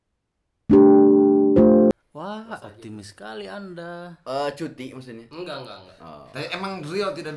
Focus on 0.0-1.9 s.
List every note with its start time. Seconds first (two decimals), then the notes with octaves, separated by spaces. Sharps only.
0.70 A3 D4 G4
1.56 A3 F4 C5